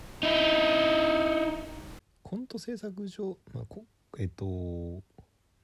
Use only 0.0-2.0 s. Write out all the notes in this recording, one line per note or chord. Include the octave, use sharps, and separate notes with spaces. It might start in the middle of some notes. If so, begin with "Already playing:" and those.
D#4 E4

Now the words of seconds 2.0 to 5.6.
コント制作上まあこえっと